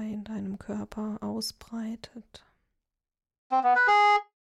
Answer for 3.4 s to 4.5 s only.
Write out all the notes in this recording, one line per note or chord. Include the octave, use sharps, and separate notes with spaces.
C4
B3
B4
G#4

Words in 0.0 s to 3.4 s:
in deinem Körper ausbreitet.